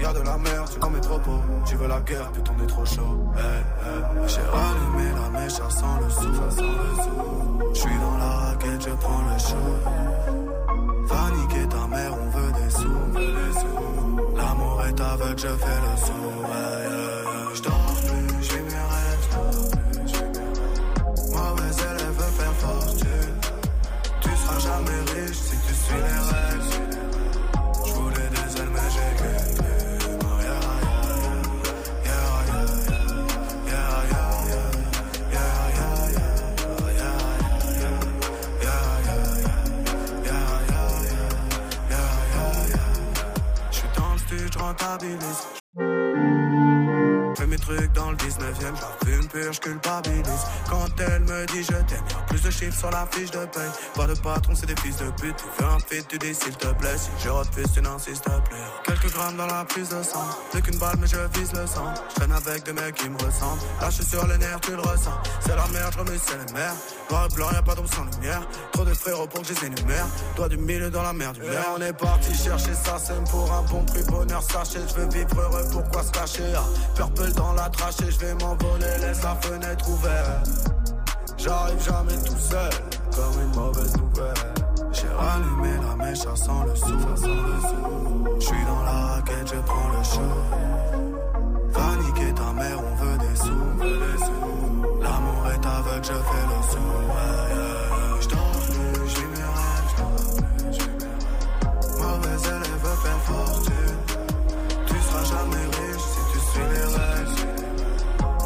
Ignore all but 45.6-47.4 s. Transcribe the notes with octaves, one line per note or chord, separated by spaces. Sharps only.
F3 C4 G4 A#4
D3 A#3 D4
D3 A#3 D4
C3 G3 D4 F4 A#4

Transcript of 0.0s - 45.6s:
Y'a de la merde mes propos. Tu veux la guerre, putain, on trop chaud. J'ai rallumé la mèche, ça sent le sou, ça sent le. Je suis dans la raquette, je prends le show. Va niquer ta mère, on veut des sous. L'amour est aveugle, je fais le do this.